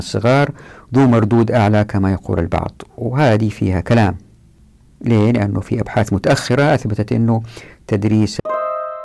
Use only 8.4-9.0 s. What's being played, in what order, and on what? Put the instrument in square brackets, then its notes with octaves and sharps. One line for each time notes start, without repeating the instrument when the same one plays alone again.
[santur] D#5
C5
E5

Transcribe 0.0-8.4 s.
الصغار ذو مردود أعلى كما يقول البعض وهذه فيها كلام ليه؟ لأنه في أبحاث متأخرة أثبتت أنه تدريس